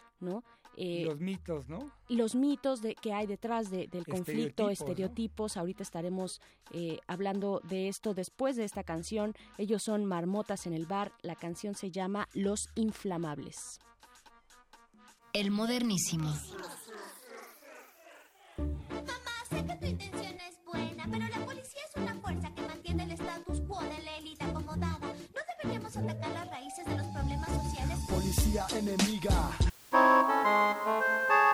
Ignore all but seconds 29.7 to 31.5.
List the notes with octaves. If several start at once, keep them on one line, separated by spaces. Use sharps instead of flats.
C4 D#4 E4 C#5
C#4 A4
G#3 C6
A3
C5
G#4 C#5 A5